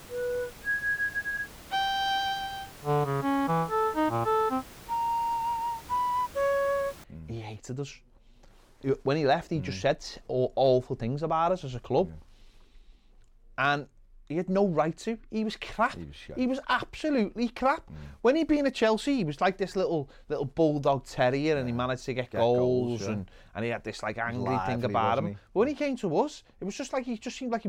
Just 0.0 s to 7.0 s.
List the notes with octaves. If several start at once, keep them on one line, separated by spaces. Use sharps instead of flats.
B4
G#6
G5
D3
C#3
C#4
E3
A4
D#4
A#2
A4
C4
A#5
B5
C#5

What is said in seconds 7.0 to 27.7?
Mm. He hated us. When he left, he just mm. said all awful things about us as a club. And he had no right to. He was crap. He was. He was absolutely crap. Mm. When he'd been at Chelsea, he was like this little little bulldog terrier, and he managed to get, Get goals, goals, yeah. and, and he had this like angry thing about him. he? But when he came to us, it was just like he just seemed like he